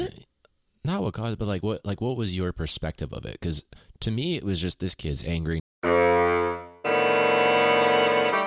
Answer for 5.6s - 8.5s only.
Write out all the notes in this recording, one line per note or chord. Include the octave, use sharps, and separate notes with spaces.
F2
A2 D3 D#3 F3 B3
G3 A3 D#4 G4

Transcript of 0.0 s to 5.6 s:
it? Not what caused, but like what, like what was your perspective of it? Because to me, it was just this kid's angry,